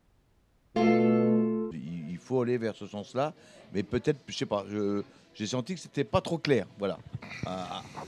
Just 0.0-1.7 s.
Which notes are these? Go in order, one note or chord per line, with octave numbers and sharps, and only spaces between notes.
B2 A3 F4 A4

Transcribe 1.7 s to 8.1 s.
Il, il faut aller vers ce sens-là, mais peut-être, je sais pas, j'ai senti que c'était pas trop clair, voilà, à, à-